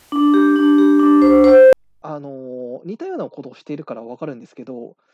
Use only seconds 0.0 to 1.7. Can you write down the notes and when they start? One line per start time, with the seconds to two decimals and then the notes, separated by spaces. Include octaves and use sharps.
0.12 D4
0.34 G4
0.56 D4
0.78 G4
1.00 D4
1.22 C5
1.44 C5